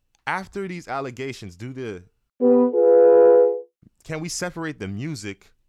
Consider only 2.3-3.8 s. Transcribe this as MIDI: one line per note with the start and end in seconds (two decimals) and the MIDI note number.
2.40 2.64 59
2.40 2.64 67
2.40 2.64 71
2.74 3.57 65
2.74 3.57 68
2.74 3.57 71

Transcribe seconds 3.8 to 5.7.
can we separate the music